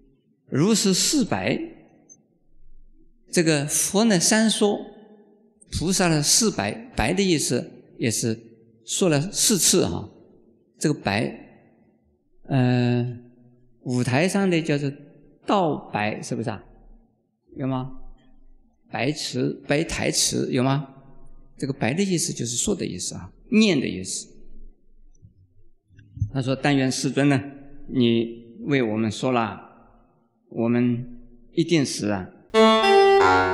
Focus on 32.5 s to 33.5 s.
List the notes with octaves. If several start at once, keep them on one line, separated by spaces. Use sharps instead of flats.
A3
G4
F#2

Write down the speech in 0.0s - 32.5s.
如是四百，这个佛呢三说，菩萨的四百，白的意思也是说了四次哈。这个白，呃，舞台上的叫做道白，是不是啊？有吗？”白词、白台词有吗？这个“白”的意思就是说的意思啊，念的意思。他说：“但愿世尊呢，你为我们说了，我们一定是啊